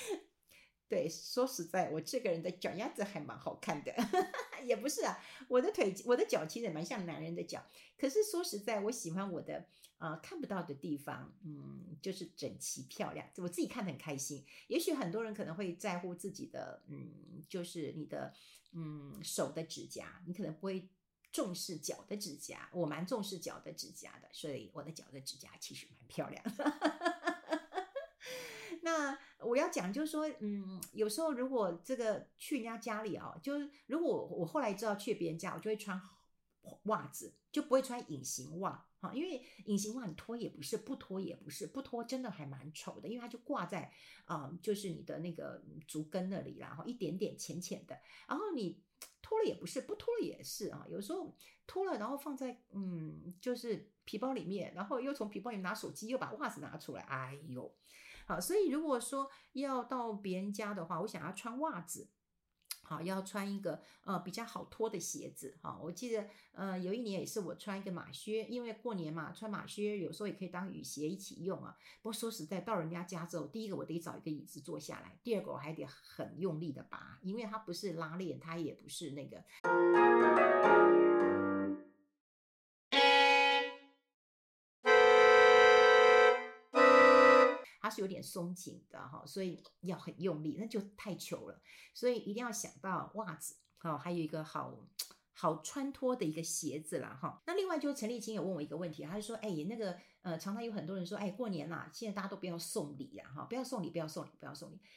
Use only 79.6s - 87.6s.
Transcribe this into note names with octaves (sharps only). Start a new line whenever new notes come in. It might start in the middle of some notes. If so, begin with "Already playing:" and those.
F3 A#4
A#3 G#4 G#5 A#5
B2 D#4
C#5 D#5 E5 F#5
F3 G#3 D4 A#4
G2
C#4 B4
B3 A4 C5 G5 B5
C4 D4 B4 E5 D#6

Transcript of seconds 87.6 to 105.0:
它是有点松紧的哈，所以要很用力，那就太糗了。所以一定要想到袜子好，还有一个好。好穿脱的一个鞋子啦，哈。那另外就陈丽青有问我一个问题，他就说，哎，那个呃，常常有很多人说，哎，过年啦，现在大家都不要送礼呀，哈，不要送礼，不要送礼，不要送礼。